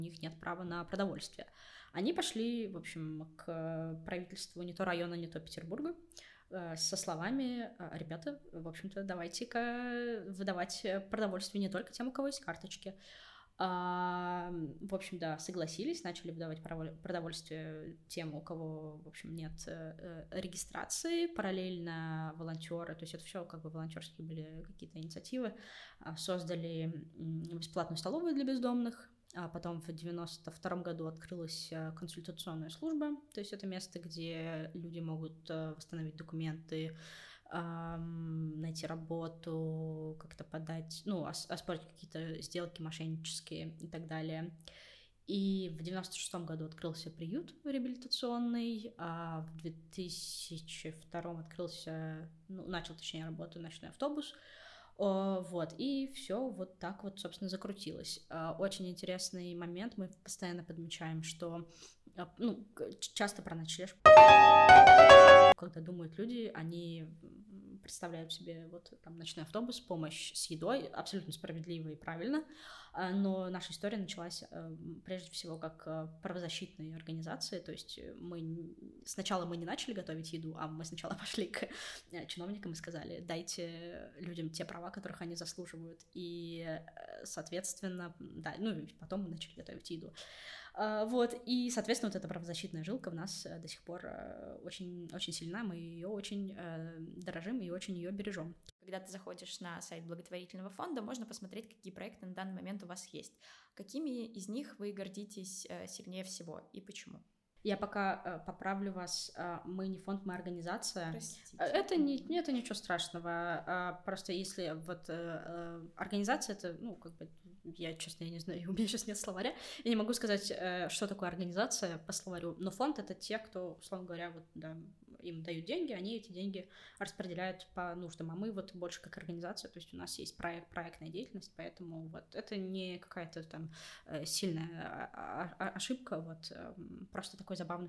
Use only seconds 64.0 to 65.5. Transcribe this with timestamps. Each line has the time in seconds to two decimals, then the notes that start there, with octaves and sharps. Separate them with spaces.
64.06 D#5
64.17 A5
64.28 G#5
64.69 F#5
64.76 G5
64.87 F#5
64.98 E5
65.09 C#5
65.28 C#5